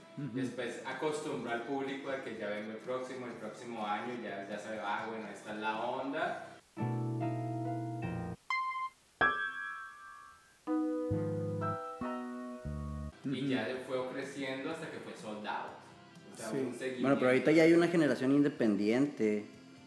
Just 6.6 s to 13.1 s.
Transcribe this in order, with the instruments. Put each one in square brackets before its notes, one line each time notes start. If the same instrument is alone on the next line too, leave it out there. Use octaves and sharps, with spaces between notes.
[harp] B2 A3 D4 E4
D#4 E4 E5 F5
B4 F5
A#1 F2 G5 A#6 E7
[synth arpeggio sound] C6
[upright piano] C#6 D6 E6 G6 G#6
[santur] B3 [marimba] D#4
[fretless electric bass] G#2 D#3 F3
[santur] A#4 E5 G5
[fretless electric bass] B3 [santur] F#4 D#5 A#5
[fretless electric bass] D2